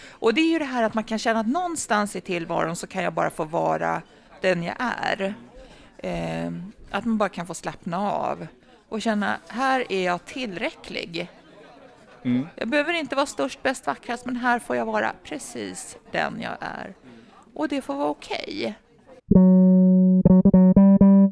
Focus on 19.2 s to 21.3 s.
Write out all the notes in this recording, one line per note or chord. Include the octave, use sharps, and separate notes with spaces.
G3
F#3
F3
F#3
G3
F#3
G3
G3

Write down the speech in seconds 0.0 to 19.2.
Och det är ju det här att man kan känna att någonstans i tillvaron så kan jag bara få vara den jag är. Eh, att man bara kan få slappna av och känna, här är jag tillräcklig. Mm. Jag behöver inte vara störst, bäst, vackrast, men här får jag vara precis den jag är. Och det får vara okej.